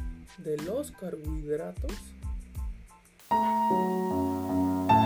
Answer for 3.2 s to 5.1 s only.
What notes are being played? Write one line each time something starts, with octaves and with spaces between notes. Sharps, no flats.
A3 A#5
F#3
F#2
F#2
A2 A5